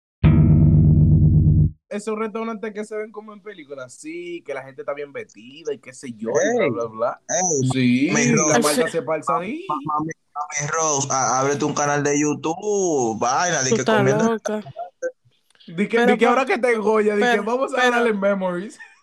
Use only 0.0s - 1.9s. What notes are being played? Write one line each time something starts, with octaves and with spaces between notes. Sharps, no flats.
G1 D#2 E3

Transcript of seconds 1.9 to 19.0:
esos restaurantes que se ven como en películas, sí, que la gente está bien vestida y qué sé yo, y bla, bla, bla. Sí, me la marca se palza ahí. mami, mami Rose, á- ábrete un canal de YouTube, vaina, de que comiendo. Di que, Pero di que ahora que te Goya, di que pero- vamos a darle memories.